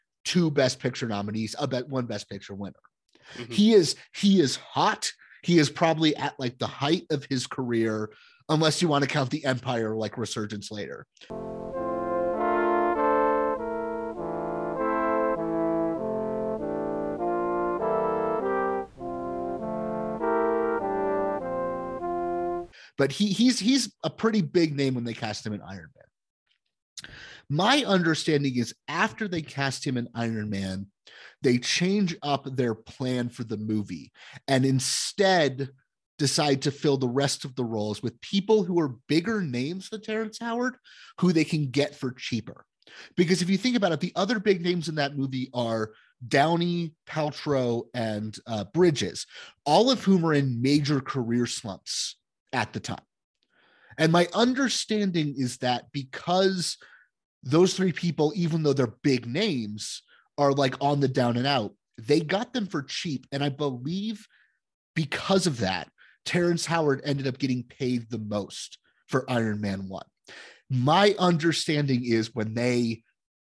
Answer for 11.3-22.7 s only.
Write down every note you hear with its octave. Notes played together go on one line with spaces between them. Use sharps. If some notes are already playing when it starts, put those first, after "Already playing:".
Already playing: C3 F3 A3
A2 F3 C4 F4 C5
A3 D4 F4 A#4
A3 D4 A4 C5
A3 E4 A#4
E3 A3 D4 F4
A3 C4 E4 A4 C5
E3 A3 E4
C3 F3 A3
A2 E3 A3 D4 G4
F3 A#3 D4 F4
E3 G3 A#3 E4 A4
G3 C4 G4 A#4
C3 G3 C4 F4
D3 F3 A3
A3 E4 G4 A#4
A2 G3 D4 G4
A#2 F3 C4 G4 C5
F3 C4 F4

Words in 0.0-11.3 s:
two Best Picture nominees, a bet one Best Picture winner. Mhm. He is he is hot. He is probably at like the height of his career, unless you want to count the Empire like resurgence later.